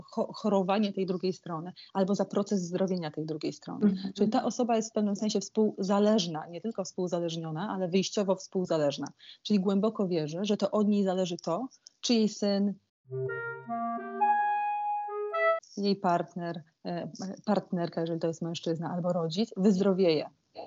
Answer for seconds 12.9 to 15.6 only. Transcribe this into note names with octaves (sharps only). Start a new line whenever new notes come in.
C3
A#4
A#3
G4
G#5
G#4
E5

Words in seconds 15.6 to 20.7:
jej partner, e, partnerka, jeżeli to jest mężczyzna, albo rodzic, wyzdrowieje.